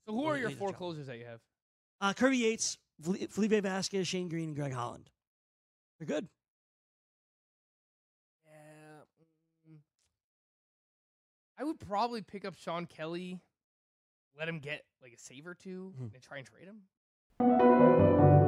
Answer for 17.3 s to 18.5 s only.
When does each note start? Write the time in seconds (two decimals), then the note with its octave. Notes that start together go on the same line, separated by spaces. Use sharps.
17.40 B3 F#5
17.49 E5
17.59 F#4 B4
17.69 C5
17.79 E3 D5
17.99 G2 D5
18.19 D3 F#4